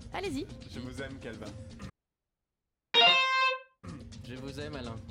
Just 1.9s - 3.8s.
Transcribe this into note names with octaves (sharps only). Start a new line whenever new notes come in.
A#4
F5
C5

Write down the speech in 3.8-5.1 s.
Je vous aime, Alain.